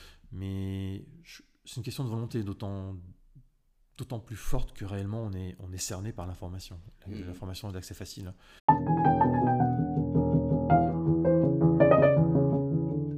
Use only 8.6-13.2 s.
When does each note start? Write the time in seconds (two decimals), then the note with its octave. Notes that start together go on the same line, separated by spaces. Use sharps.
8.68 E1 A5
8.86 E2 G#5
8.97 G#5
9.05 E1 G5
9.21 B2 A5
9.34 G#5
9.42 B2
9.47 G5
9.59 E1 F#5
9.78 E1
9.96 E1
10.15 E1
10.33 E1
10.51 E1
10.69 E2 F5
10.88 E3
11.06 E2
11.25 E3 C5
11.43 C#3
11.61 E2
11.80 C#3 D5
11.91 D#5
11.98 C#3 D5
12.16 E2
12.35 C#3
12.53 C#3
12.71 E2
12.90 D3